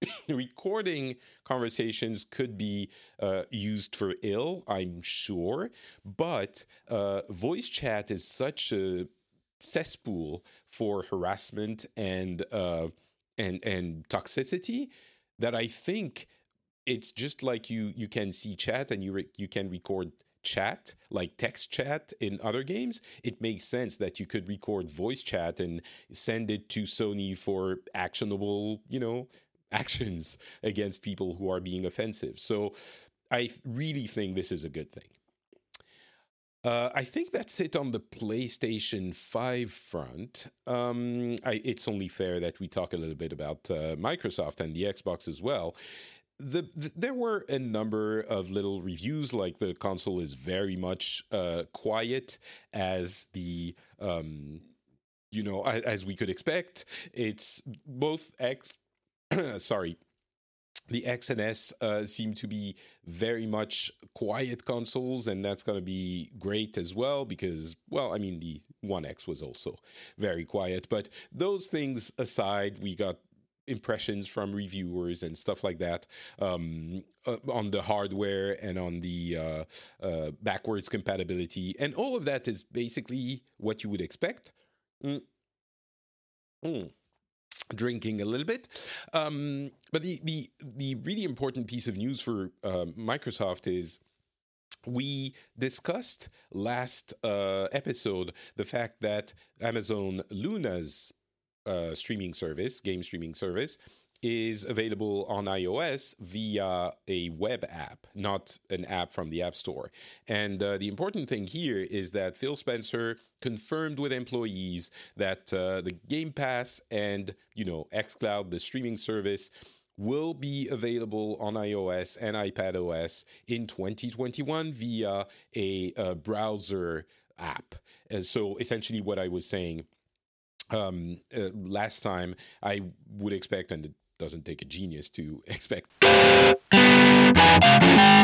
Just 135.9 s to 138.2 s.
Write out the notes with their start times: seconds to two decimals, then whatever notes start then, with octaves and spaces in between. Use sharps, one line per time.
136.03 G4 B4 C5 F5
136.73 G3 B3
137.36 F2 D#4 B4 G#5
137.63 C3 F3 G#3 F5
137.81 F3 F#3 A3 C#4 F4
137.96 G#3 G5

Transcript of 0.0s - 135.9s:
recording conversations could be uh, used for ill, I'm sure, but uh, voice chat is such a cesspool for harassment and uh, and and toxicity that I think it's just like you you can see chat and you re- you can record chat, like text chat in other games, it makes sense that you could record voice chat and send it to Sony for actionable, you know, actions against people who are being offensive. So I really think this is a good thing. Uh, I think that's it on the PlayStation 5 front. Um, I, it's only fair that we talk a little bit about uh, Microsoft and the Xbox as well. The, the, there were a number of little reviews, like the console is very much uh, quiet as the. Um, you know, as, as, we could expect, it's both X. sorry, the X and S uh, seem to be very much quiet consoles, and that's going to be great as well because, well, I mean, the One X was also very quiet. But those things aside, we got impressions from reviewers and stuff like that um, uh, on the hardware and on the uh, uh, backwards compatibility, and all of that is basically what you would expect. Mm. Mm drinking a little bit. Um, but the, the the really important piece of news for uh, Microsoft is we discussed last uh, episode the fact that Amazon Luna's uh, streaming service, game streaming service, is available on iOS via a web app, not an app from the App Store. And uh, the important thing here is that Phil Spencer confirmed with employees that uh, the Game Pass and, you know, xCloud, the streaming service, will be available on iOS and iPadOS in 2021 via a, a browser app. And so essentially what I was saying um, uh, last time, I would expect, and it doesn't take a genius to expect